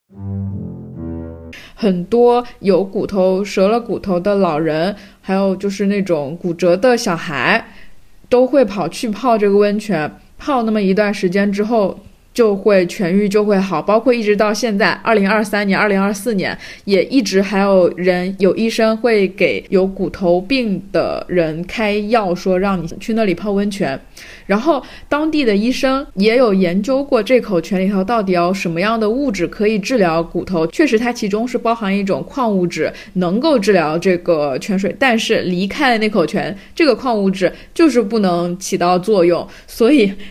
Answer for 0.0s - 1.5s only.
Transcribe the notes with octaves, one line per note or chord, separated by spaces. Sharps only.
G2
F1
E2